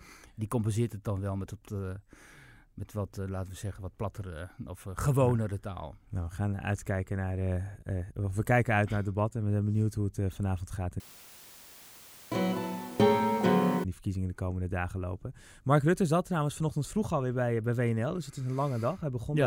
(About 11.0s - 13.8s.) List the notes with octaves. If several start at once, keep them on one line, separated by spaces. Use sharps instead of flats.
F#3 B3 E4
A5
A3 G#4 A4 C#5 G5 A#5
D3 F3 F#3 B3 F#4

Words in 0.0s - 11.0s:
die compenseert het dan wel met op de met wat, uh, laten we zeggen, wat plattere of uh, gewonere taal. Nou, we gaan uitkijken naar, uh, we kijken uit naar het debat en we zijn benieuwd hoe het vanavond gaat en